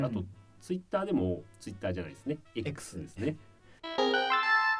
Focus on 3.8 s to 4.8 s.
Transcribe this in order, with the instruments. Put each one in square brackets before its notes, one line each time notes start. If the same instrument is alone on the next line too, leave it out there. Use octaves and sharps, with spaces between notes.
[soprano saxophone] E4
[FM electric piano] C4 G#4 [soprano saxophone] A#4
[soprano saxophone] G5 [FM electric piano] F#6
[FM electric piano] C6 E6 A6
[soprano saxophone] A5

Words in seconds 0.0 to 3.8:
あとツイッターでもツイッターじゃないですね。X ですね。